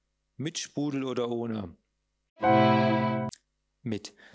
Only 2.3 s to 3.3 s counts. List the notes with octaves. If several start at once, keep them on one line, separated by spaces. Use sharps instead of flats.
A2 C3 E4 C5 F#5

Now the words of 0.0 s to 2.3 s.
Mit Sprudel oder ohne?